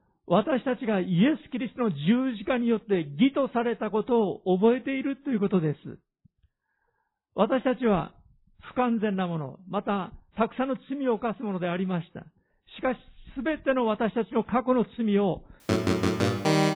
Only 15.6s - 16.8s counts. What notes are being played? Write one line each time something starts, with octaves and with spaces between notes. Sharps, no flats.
F#2 A2
F#2 A2
F#2 A2
G2 A#2
D#3 G3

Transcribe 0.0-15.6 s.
私たちがイエス・キリストの十字架によって義とされたことを覚えているということです。私たちは不完全なもの、またたくさんの罪を犯すものでありました。しかし、すべての私たちの過去の罪を